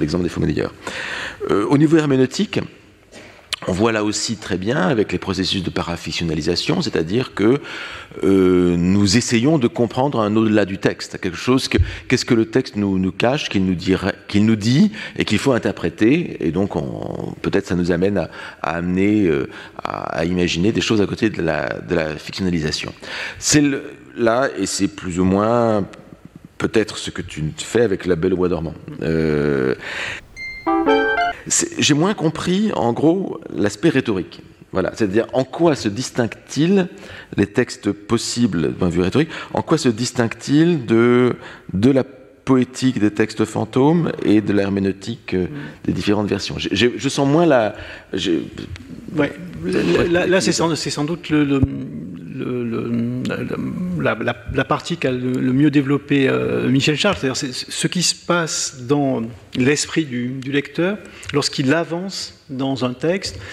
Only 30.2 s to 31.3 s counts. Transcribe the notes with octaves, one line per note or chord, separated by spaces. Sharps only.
C7
E4 G4
C#4 A4 G5 G6
F5 F#6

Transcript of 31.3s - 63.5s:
J'ai moins compris, en gros, l'aspect rhétorique. Voilà, c'est-à-dire en quoi se distingue-t-il les textes possibles d'un vue rhétorique En quoi se distingue-t-il de, de la poétique des textes fantômes et de l'herméneutique euh, des différentes versions. Je, je sens moins la. Ouais, là, là c'est sans, sans, doute le, le, le, la, la, la, partie qu'a le, mieux développé euh, Michel Charles, c'est-à-dire ce qui se passe dans l'esprit du, du, lecteur lorsqu'il avance dans un texte,